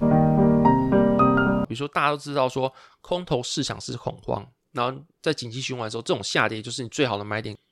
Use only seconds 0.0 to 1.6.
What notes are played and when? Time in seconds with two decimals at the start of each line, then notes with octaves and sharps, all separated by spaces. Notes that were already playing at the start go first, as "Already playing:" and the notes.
Already playing: D#3 G3 A#3 D#5
0.11 D#3
0.38 G3 A#3
0.65 C3 A#5
0.92 G3 A#3
1.19 C3 D#6
1.37 F6
1.46 G3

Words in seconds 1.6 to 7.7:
比如说大家都知道说空头市场是恐慌，然后在紧急循环的时候，这种下跌就是你最好的买点。